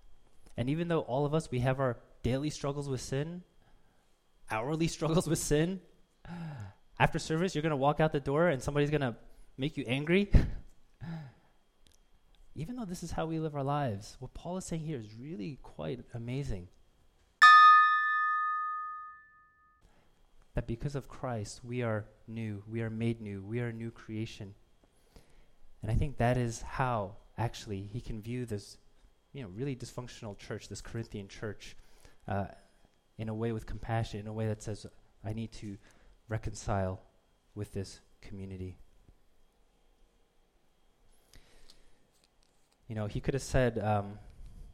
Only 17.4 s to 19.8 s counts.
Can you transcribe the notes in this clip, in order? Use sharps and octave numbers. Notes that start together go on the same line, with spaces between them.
D#6 A6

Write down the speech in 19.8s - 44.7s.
That because of Christ, we are new, we are made new, we are a new creation. And I think that is how, actually, he can view this you know, really dysfunctional church, this Corinthian church, uh, in a way with compassion, in a way that says, I need to reconcile with this community. You know, he could have said, um,